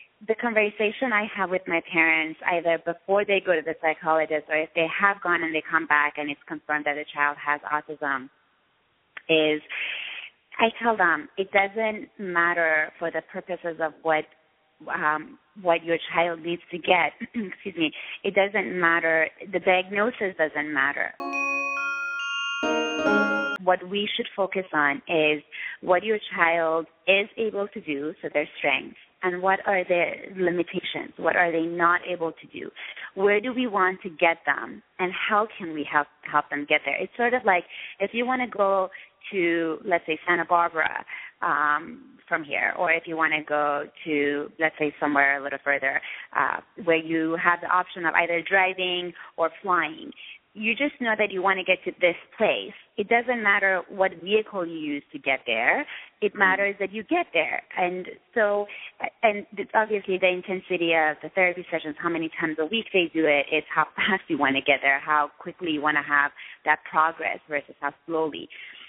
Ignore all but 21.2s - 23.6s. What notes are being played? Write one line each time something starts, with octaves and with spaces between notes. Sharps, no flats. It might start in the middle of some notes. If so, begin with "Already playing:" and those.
Already playing: C#4 F4 C#6
D#7
F6
F7
A#3 D#4 F7
D#4
G#3 C#4 F6